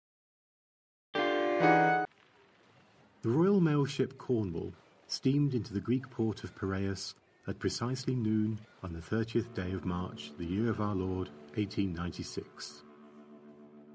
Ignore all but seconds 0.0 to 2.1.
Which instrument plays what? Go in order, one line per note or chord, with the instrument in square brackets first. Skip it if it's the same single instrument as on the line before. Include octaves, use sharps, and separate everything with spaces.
[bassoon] D3 [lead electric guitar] F4 G4
[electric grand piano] E3 D#4 G#4 [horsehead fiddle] F#5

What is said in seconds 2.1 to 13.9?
The Royal Mail ship Cornwall steamed into the Greek port of Piraeus at precisely noon on the 30th day of March, the year of our Lord, 1896.